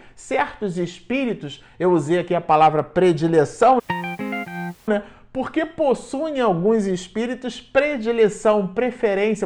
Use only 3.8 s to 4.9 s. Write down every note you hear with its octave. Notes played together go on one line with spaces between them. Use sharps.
F3 A#5
G5
G#3 C4
F5
F3 G5